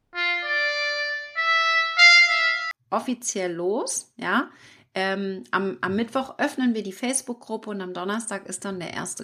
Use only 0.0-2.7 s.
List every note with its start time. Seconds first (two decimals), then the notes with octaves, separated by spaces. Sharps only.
0.15 F4
0.45 D5
1.37 E5
1.98 F5
2.28 E5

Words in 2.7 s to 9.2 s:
offiziell los, ja. Ähm, am, am Mittwoch öffnen wir die Facebook-Gruppe und am Donnerstag ist dann der erste